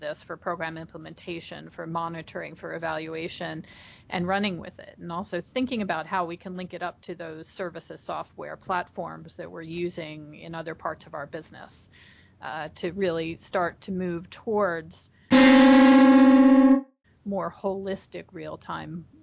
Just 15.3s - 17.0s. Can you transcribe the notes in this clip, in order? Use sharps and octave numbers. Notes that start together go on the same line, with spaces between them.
C4 C#4